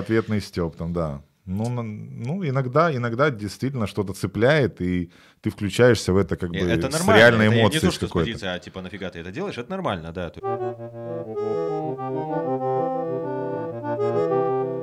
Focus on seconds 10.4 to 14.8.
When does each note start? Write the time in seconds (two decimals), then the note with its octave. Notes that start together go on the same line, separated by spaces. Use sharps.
10.43 A#2 G4
10.59 A#2 F#4
10.75 A#2
10.90 A#2
11.05 E3
11.21 A2
11.35 A2 G#4
11.51 E3
11.66 D#3
11.83 C3
11.97 C3 G4
12.13 D#3 D#4
12.29 E3 D4
12.43 C3 C4
12.59 C3 C4
12.75 E3
12.91 E3
13.06 C3
13.21 C3 D4
13.36 E3
13.52 A#2
13.68 A#2
13.82 A#2 D4
13.98 A#2 G#4
14.13 E3 G#4
14.30 C3 G4
14.44 C3
14.59 E3